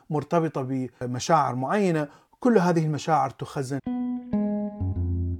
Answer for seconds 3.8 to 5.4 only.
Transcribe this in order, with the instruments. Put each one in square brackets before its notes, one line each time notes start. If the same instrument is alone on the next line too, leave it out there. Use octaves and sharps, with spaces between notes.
[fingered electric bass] B3
G#3
F#2
F2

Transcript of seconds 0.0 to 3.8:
مرتبطة بمشاعر معينة، كل هذه المشاعر تخزن